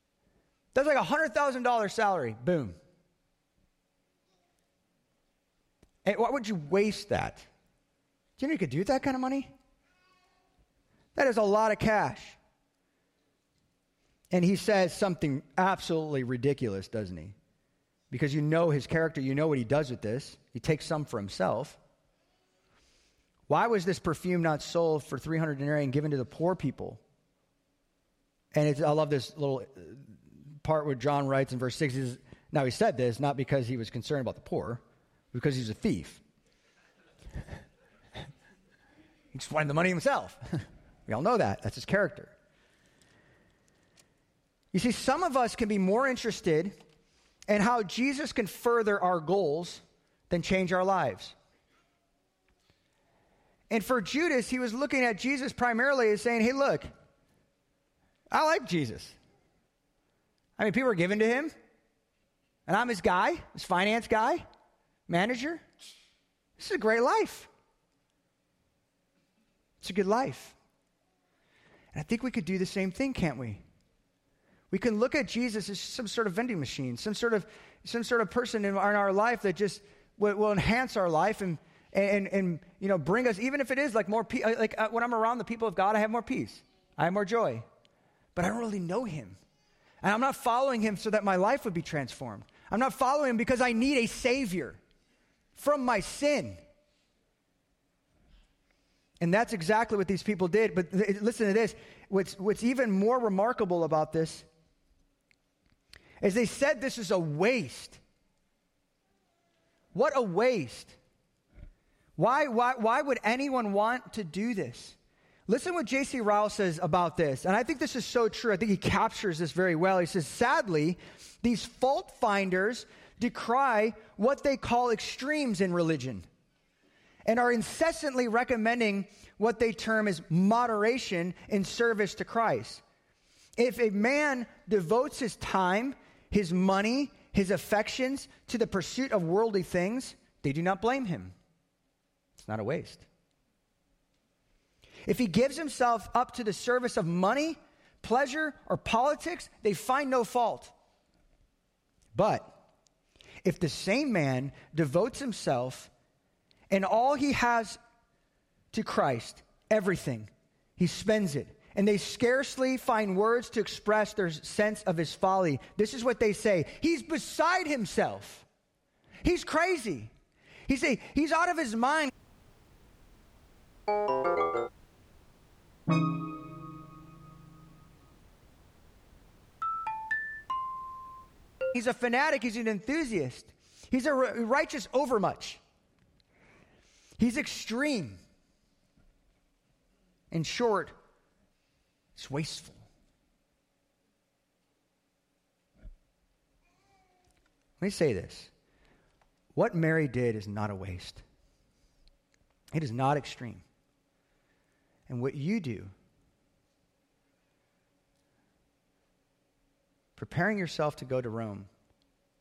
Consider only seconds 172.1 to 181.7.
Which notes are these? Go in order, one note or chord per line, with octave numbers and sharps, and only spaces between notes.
G#3 G#5
C3 B5
F3 G4 G#4 B4
E2 F#5 G5 D6
A#2 B4 F#5 E6
C#3 E3 D#4 C#6 D#6
E6
A5
A6
C6
C5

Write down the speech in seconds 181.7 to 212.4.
He's a fanatic. He's an enthusiast. He's a righteous overmuch. He's extreme. In short, it's wasteful. Let me say this. What Mary did is not a waste. It is not extreme. And what you do, preparing yourself to go to Rome,